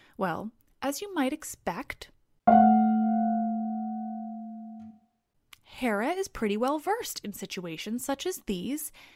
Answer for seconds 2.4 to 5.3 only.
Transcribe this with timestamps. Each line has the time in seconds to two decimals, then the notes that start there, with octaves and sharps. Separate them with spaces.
2.47 A3 F5 F#5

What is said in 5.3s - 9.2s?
Hera is pretty well versed in situations such as these,